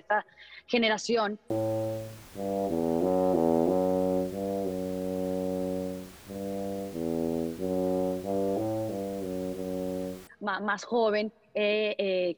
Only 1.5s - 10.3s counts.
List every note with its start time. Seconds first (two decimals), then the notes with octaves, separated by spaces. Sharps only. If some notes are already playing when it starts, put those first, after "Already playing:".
Already playing: A2
2.36 G2
2.69 E2
3.01 F#2
3.34 E2
3.66 F#2
4.32 G2
4.65 F#2
6.28 G2
6.93 E2
7.59 F#2
8.24 G2
8.56 A2
8.89 G2
9.22 F#2
9.54 F#2